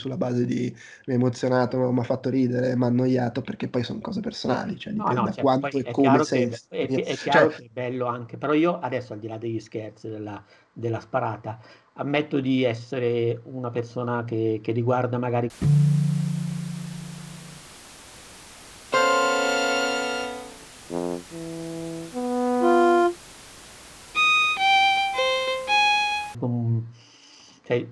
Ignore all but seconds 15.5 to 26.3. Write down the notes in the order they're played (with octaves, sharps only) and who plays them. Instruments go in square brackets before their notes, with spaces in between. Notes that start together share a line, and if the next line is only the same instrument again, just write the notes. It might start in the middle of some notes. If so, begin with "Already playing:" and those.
[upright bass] D3 F3
[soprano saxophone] B3 [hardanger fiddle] C#4 F5 [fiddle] A4 F6 [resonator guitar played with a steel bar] C5
[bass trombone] F2
E3
B3
[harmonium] F4
[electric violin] D#6
G5
C5
G#5